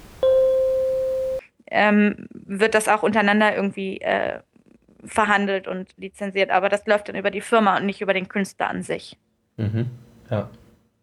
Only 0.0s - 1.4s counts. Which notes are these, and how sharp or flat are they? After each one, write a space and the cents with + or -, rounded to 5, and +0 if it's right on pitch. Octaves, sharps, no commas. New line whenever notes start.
C5 +0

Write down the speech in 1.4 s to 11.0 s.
ähm, wird das auch untereinander irgendwie äh, verhandelt und lizenziert. Aber das läuft dann über die Firma und nicht über den Künstler an sich. Mhm. Ja.